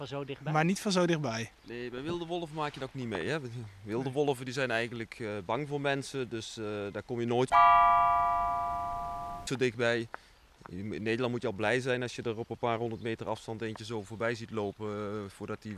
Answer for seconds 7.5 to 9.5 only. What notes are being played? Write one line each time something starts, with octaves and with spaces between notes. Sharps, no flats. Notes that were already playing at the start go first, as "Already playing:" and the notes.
F5 G#5 B5 D6